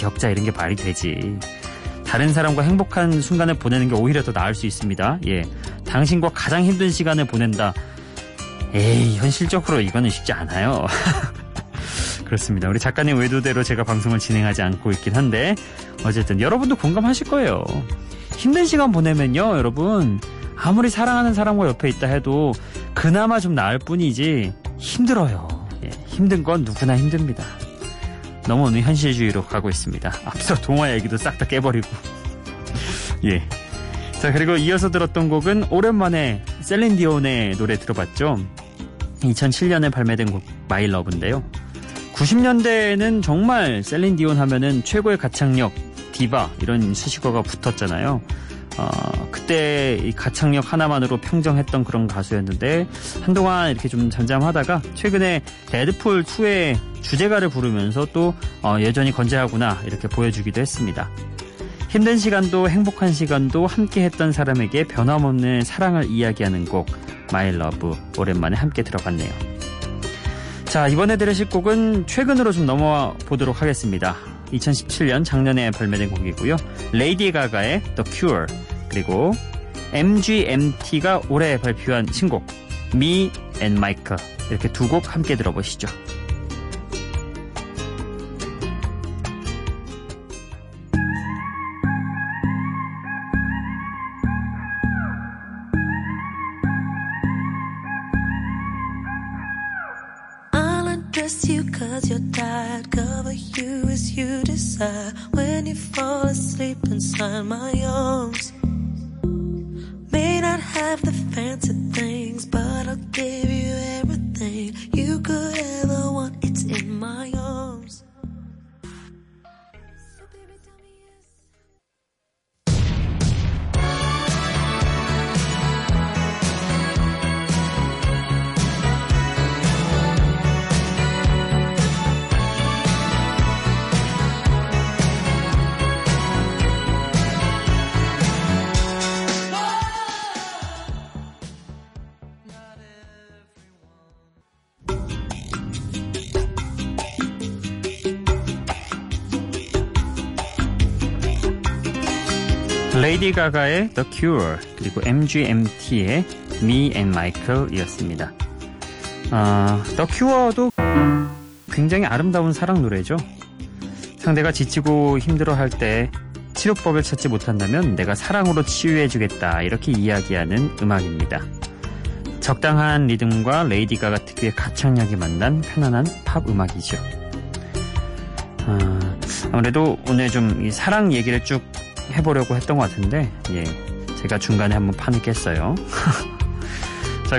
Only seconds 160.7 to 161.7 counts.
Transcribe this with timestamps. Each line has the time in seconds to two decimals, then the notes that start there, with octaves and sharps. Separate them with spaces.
160.78 E2
160.95 D3